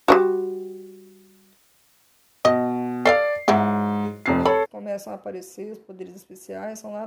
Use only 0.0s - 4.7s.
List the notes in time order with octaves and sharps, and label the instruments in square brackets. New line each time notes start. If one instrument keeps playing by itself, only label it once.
[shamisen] G3 F4 F#4
[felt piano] B2 [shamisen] D#5
[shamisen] A4 E5 F5 [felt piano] D5 C7
[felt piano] G#2 [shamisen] F#3 E4
[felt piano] F1 F2 C7
[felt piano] A4 C#5 [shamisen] B5